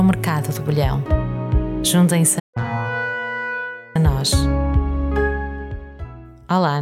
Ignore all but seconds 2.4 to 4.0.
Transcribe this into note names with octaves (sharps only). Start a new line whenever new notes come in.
A#2 B4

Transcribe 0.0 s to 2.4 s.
o mercado do bolhão. Juntem-se